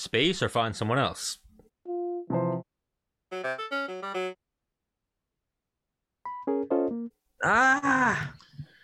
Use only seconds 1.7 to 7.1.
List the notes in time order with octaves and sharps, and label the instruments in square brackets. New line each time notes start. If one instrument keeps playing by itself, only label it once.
[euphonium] F4
[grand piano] C3 F3 C5 [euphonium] E3
[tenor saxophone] F#3
C3
A4
C#4
F#3
G3
F#3
[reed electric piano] B5
C#4 G#4 A#4
C#4 F4 A4 C5 D#5
A#3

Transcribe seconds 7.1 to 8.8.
Ah,